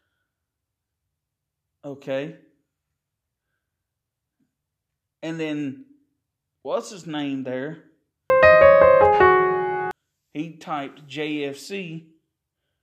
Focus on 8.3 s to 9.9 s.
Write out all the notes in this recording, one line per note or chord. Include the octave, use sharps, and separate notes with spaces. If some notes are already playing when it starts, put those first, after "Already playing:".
Already playing: C5
D#5
C#5
C5
G#4
F#4